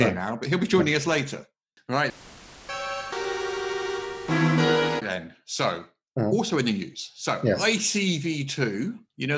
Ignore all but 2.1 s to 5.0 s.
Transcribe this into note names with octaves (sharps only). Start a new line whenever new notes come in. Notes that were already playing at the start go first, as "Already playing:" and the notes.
C#5 G5 E6
F#4 G4 A#4
D#3 B3 C4 E4 F4
B3 D4 G#4 A#4 B4